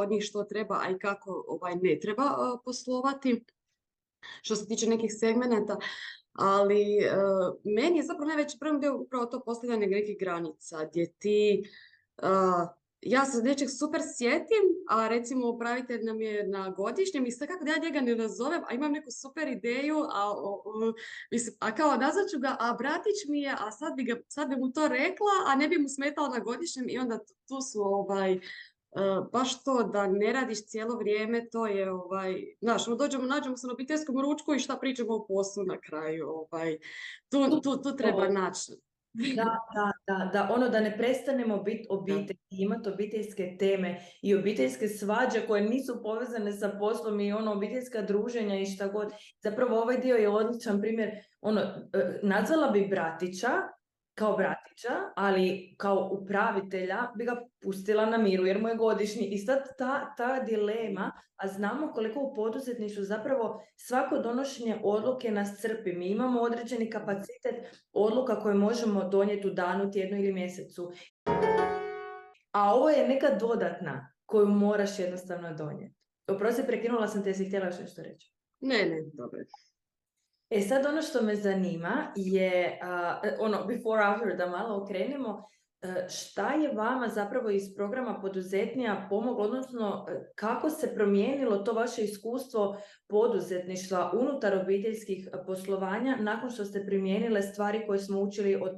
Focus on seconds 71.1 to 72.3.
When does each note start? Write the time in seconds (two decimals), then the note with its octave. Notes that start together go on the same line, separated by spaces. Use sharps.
71.26 D2 D3 F#3 G#4 A#4
71.41 G4 A4
71.58 F#4 G#4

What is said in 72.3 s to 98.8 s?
A ovo je neka dodatna koju moraš jednostavno donijeti. Oprosti, prekinula sam te, si htjela još nešto reći? Ne, ne, dobro. E sad ono što me zanima je, ono, before after, da malo okrenemo, e, šta je vama zapravo iz programa poduzetnija pomoglo, odnosno e, kako se promijenilo to vaše iskustvo poduzetništva unutar obiteljskih poslovanja nakon što ste primijenile stvari koje smo učili od